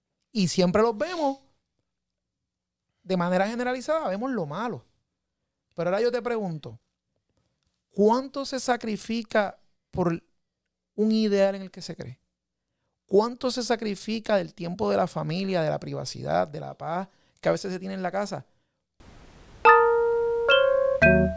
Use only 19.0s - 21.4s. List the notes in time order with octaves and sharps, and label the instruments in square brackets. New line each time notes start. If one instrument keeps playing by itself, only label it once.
[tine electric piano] A#4 [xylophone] A5 D#6 A6
[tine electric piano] C5 C#5 [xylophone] F6 E7 G7
[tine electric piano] D#2 F#3 [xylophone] E5 G6 D#7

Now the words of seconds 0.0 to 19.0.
Y siempre los vemos de manera generalizada vemos lo malo. Pero ahora yo te pregunto, ¿cuánto se sacrifica por un ideal en el que se cree? ¿Cuánto se sacrifica del tiempo de la familia, de la privacidad, de la paz que a veces se tiene en la casa